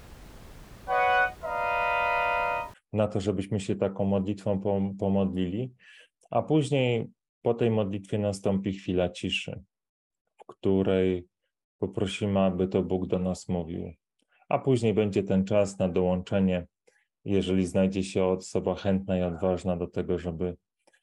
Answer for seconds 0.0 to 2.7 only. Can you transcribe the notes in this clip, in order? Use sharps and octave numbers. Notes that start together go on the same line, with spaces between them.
B4 C#5 D#5 F#5
B4 D5 D#5 F5 A#5 B5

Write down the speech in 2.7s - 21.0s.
na to, żebyśmy się taką modlitwą pomodlili, a później po tej modlitwie nastąpi chwila ciszy, w której poprosimy, aby to Bóg do nas mówił. A później będzie ten czas na dołączenie, jeżeli znajdzie się osoba chętna i odważna do tego, żeby